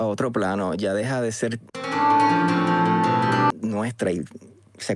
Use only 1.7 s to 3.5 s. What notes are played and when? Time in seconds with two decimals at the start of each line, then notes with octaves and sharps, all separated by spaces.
1.75 C4
1.84 C#4
1.92 A2 D4
2.10 A2
2.20 C#4
2.29 F3
2.48 A2 C4
2.67 F3
2.85 A2
3.03 B2 C4
3.22 G3
3.32 D4